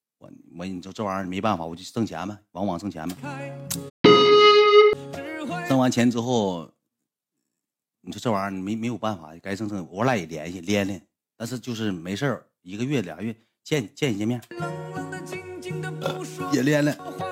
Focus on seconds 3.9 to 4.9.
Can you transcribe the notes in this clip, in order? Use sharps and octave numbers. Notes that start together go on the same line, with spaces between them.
G#4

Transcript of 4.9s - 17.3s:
挣完钱之后，你说这玩意儿没没有办法，该挣挣。我俩也联系连连，但是就是没事儿，一个月俩月见见一见面，也连连。